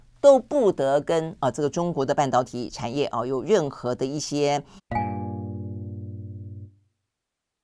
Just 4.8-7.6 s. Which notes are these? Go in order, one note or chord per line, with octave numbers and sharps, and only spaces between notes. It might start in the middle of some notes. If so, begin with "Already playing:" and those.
G2 A#2 F5 G#5